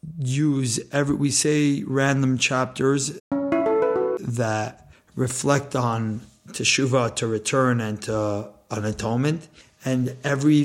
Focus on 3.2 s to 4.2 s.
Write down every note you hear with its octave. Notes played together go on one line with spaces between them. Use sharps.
C#4
E4
A4
B4
F#4